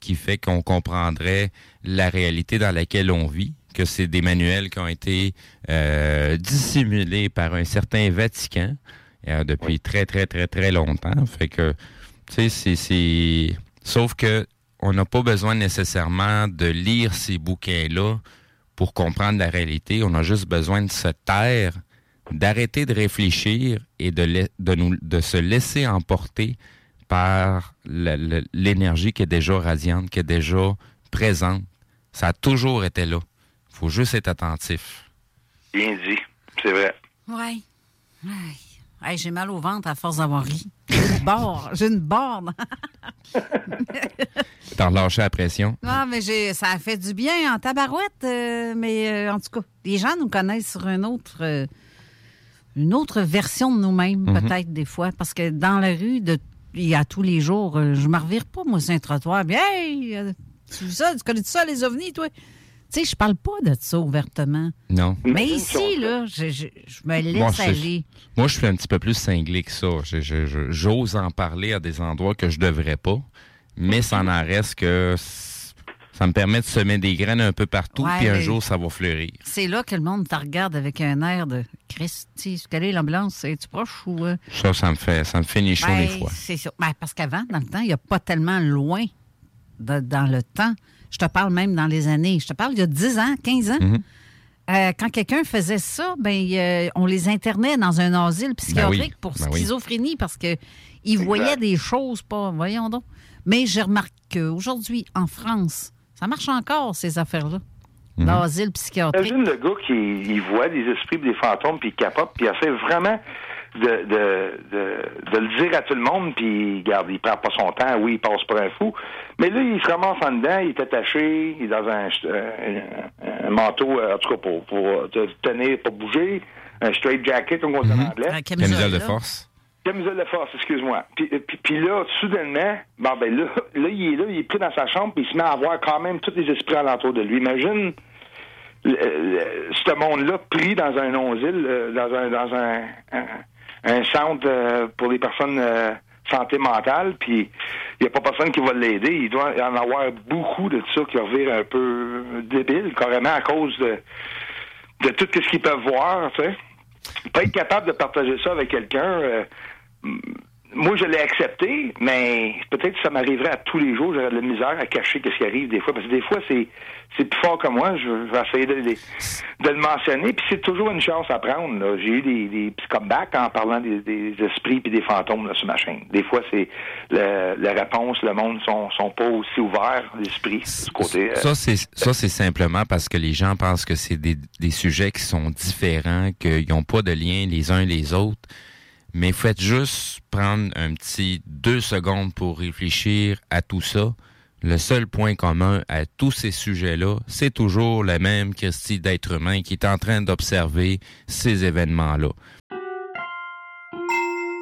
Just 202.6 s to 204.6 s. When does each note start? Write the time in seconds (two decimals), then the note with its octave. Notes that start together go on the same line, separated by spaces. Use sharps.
202.71 F#4 G4
203.15 F5 C6
203.93 F4
204.09 A#5 C7 E7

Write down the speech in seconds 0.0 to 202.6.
qui fait qu'on comprendrait la réalité dans laquelle on vit, que c'est des manuels qui ont été euh, dissimulés par un certain Vatican euh, depuis très, très, très, très longtemps. Fait que, tu sais, c'est- c'est... Sauf que on n'a pas besoin nécessairement de lire ces bouquins-là pour comprendre la réalité. On a juste besoin de se taire d'arrêter de réfléchir et de, de, nous, de se laisser emporter par l'énergie qui est déjà radiante, qui est déjà présente. Ça a toujours été là. faut juste être attentif. Bien dit. C'est vrai. Ouais. Ouais. Hey, j'ai mal au ventre à force d'avoir ri. J'ai une barre. J'ai une borne. T'en relâcher la pression. Non, mais j'ai, ça a fait du bien en tabarouette. euh, mais euh, en tout cas, les gens nous connaissent sur une autre, euh, une autre version de nous-mêmes, Mhm. peut-être des fois. Parce que dans la rue, de, il y a tous les jours, euh, je me revire pas, moi, sur un trottoir. Bien, hey, euh, tu, vois ça, tu connais ça, les ovnis, toi? Tu sais, je parle pas de ça ouvertement. Non. Mais ici, là, je, je, je me laisse Moi, je, aller. moi, je suis un petit peu plus cinglé que ça. Je- je- je- J'ose en parler à des endroits que je devrais pas, mais ça en reste que ça me permet de semer des graines un peu partout, puis un jour, ça va fleurir. C'est là que le monde te regarde avec un air de Christy, quelle est l'ambulance? Es-tu proche ou. euh? Ça, ça me fait, ça me fait ni chaud Ben, ni froid. C'est ça. Ben, parce qu'avant, dans le temps, il n'y a pas tellement loin de- dans le temps. Je te parle même dans les années. Je te parle il y a 10 ans, 15 ans. Mhm. Euh, quand quelqu'un faisait ça, ben, euh, on les internait dans un asile psychiatrique Ben oui, pour ben oui. schizophrénie parce que ils voyaient des choses pas. Voyons donc. Mais je remarque qu'aujourd'hui, en France, Ça marche encore, ces affaires-là. Mhm. L'asile psychiatrique. Imagine le gars qui il voit des esprits des fantômes, puis il capote, puis il essaie vraiment de, de, de, de le dire à tout le monde, puis regarde, il prend pas son temps, oui, il passe pour un fou. Mais là, il se ramasse en dedans, il est attaché, il est dans un, un, un manteau, euh, en tout cas, pour, pour te tenir, pour bouger, un straight jacket, comme on dit en anglais. Camisole de force. Camisole de force, excuse-moi. Puis, puis, puis là, soudainement, bon, ben là, là, il est là, il est pris dans sa chambre, puis il se met à voir quand même tous les esprits alentour de lui. Imagine le- le- ce monde-là pris dans un euh, dans un dans un, un, centre euh, pour les personnes euh, santé mentale, puis il n'y a pas personne qui va l'aider. Il doit en avoir beaucoup de ça qui revient un peu débile, carrément à cause de, de tout ce qu'ils peuvent voir, tu sais. Pas être capable de partager ça avec quelqu'un, euh, moi je l'ai accepté, mais peut-être que ça m'arriverait à tous les jours, j'aurais de la misère à cacher ce qui arrive des fois, parce que des fois c'est c'est plus fort que moi, je, vais essayer de, de, le mentionner, puis c'est toujours une chance à prendre. J'ai eu des, des petits comebacks en parlant des, des esprits puis des fantômes là, sur ma chaîne. Des fois c'est la réponse, le monde sont, sont pas aussi ouverts d'esprit du côté. euh, Ça, c'est ça, c'est simplement parce que les gens pensent que c'est des, des sujets qui sont différents, qu'ils n'ont pas de lien les uns les autres. Mais faites juste prendre un petit deux secondes pour réfléchir à tout ça. Le seul point commun à tous ces sujets-là, c'est toujours le même Christy d'être humain qui est en train d'observer ces événements-là.